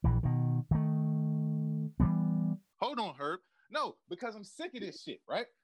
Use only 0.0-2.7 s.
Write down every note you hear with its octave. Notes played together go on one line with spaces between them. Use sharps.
A#1 E3
B2 D#3
D#3 A3
E3 F3 G3 B3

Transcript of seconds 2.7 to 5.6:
Hold on, Herb. No, because I'm sick of this shit, right?